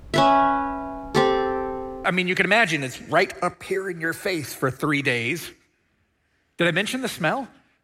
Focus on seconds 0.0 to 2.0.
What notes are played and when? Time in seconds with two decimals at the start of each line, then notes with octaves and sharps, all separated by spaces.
0.14 C#4 B4 E5
1.15 C4 G4 A4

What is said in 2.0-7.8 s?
I mean, you can imagine it's right up here in your face for three days. Did I mention the smell?